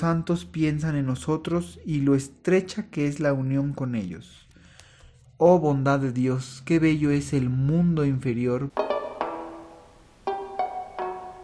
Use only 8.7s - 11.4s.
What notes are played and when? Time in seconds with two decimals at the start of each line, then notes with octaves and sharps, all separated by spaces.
8.77 C#3 D#5
8.90 D5
9.21 E3
10.27 G4
10.59 F#5
10.99 F#3 F#4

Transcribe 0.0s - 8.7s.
santos piensan en nosotros y lo estrecha que es la unión con ellos. Oh bondad de Dios, qué bello es el mundo inferior